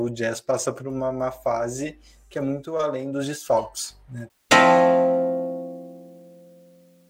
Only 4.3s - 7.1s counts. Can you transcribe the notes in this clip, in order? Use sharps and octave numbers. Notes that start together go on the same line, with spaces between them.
F3 A3 C4 E4 D#5 F5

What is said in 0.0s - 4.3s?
O Jazz passa por uma má fase que é muito além dos desfalques, né?